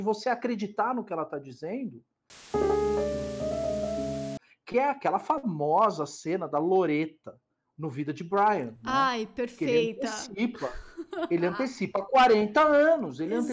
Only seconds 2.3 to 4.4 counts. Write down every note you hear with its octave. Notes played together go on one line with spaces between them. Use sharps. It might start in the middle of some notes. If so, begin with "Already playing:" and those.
D2 G#4
G4
G#4
G#3
D5
C3
D2 D#5
E5
D#5
G#3
E5
C#3